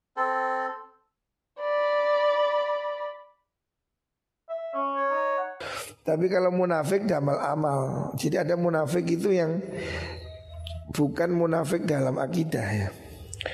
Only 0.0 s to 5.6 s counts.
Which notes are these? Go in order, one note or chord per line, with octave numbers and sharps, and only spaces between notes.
C4 A4
D5 B5
E5
C#4
C#5
D#4
F#5